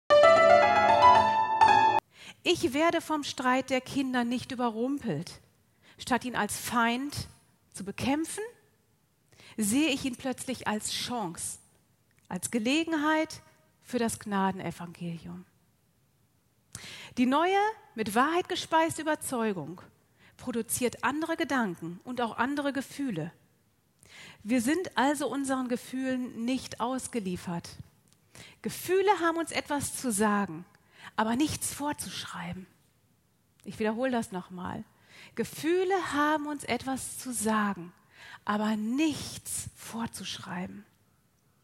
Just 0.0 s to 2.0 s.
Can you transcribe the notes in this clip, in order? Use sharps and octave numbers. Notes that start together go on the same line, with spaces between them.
D5
E5
E5
F5
G#5
G#5
A5
B5
A5
A5
G#5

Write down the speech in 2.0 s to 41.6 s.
Ich werde vom Streit der Kinder nicht überrumpelt. Statt ihn als Feind zu bekämpfen, sehe ich ihn plötzlich als Chance, als Gelegenheit für das Gnadenevangelium. Die neue, mit Wahrheit gespeiste Überzeugung produziert andere Gedanken und auch andere Gefühle. Wir sind also unseren Gefühlen nicht ausgeliefert. Gefühle haben uns etwas zu sagen, aber nichts vorzuschreiben. Ich wiederhole das nochmal. Gefühle haben uns etwas zu sagen, aber nichts vorzuschreiben.